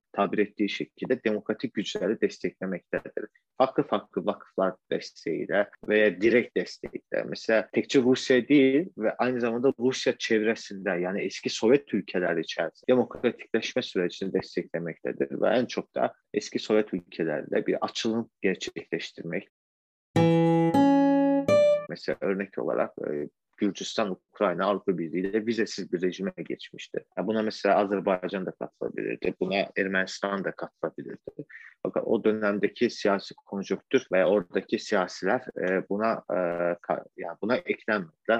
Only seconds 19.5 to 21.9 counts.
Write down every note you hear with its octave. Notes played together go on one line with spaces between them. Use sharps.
E3
C#4
D5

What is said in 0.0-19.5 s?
tabir ettiği şekilde demokratik güçleri desteklemektedir. Farklı farklı vakıflar desteğiyle veya direkt destekle. Mesela tekçe Rusya değil ve aynı zamanda Rusya çevresinde yani eski Sovyet ülkeler içerisinde demokratikleşme sürecini desteklemektedir ve en çok da eski Sovyet ülkelerde bir açılım gerçekleştirmek.